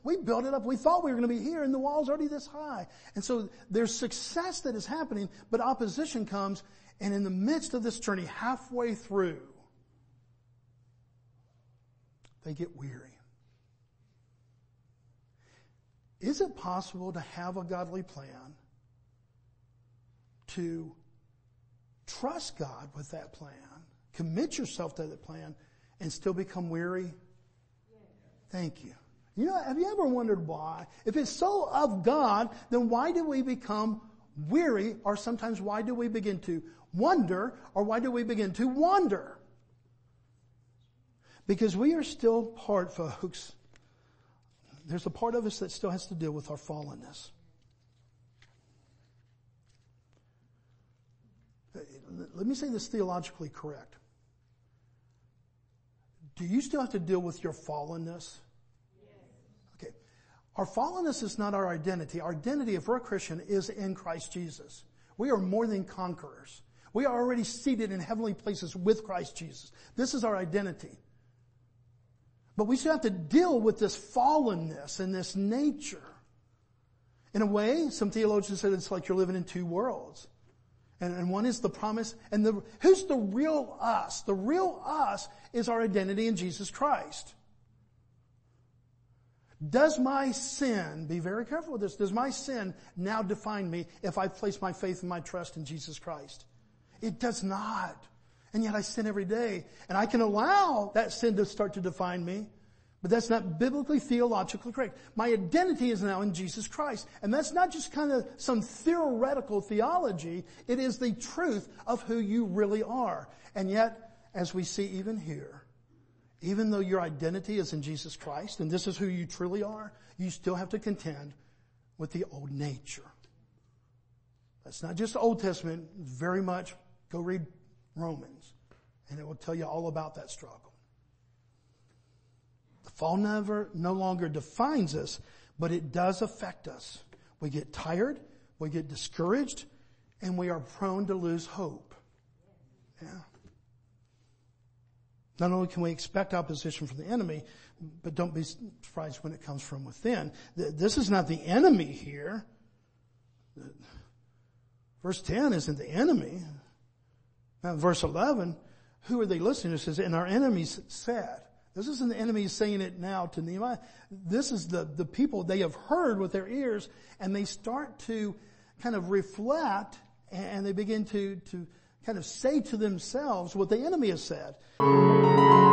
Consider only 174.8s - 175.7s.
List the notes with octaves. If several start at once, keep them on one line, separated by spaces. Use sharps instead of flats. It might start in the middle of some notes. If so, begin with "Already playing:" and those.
Already playing: C#3 A3 B5 C#6
F#3
A3
A#5
C#3
B5
F#3
C6